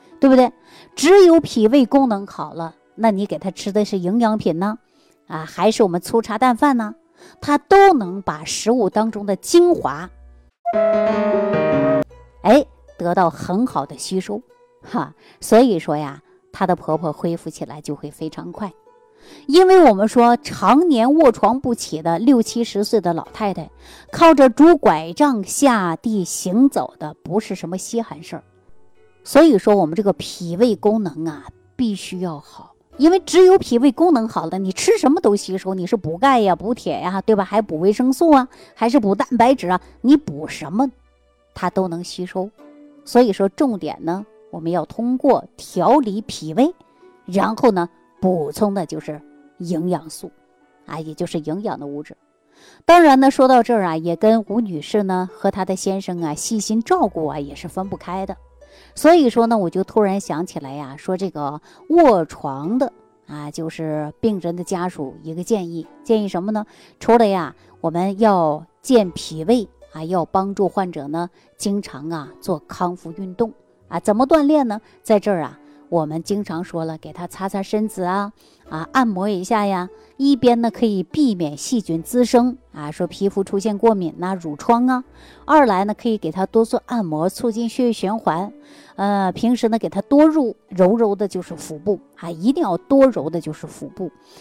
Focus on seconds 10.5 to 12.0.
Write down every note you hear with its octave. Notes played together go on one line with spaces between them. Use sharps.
F5
G#3 E5
G#3
A3
G#3 D#5
G3
D#3
C#3